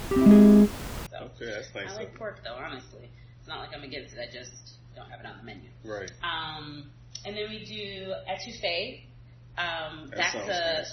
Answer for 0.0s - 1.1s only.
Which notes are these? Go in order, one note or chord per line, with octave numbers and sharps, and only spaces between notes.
G#3 C4 E4 G4 G#4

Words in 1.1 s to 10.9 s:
So okay, that's nice. I like pork though, honestly. It's not like I'm against it. I just don't have it on the menu. Right. Um, and then we do etouffee. Um, that that's a nice.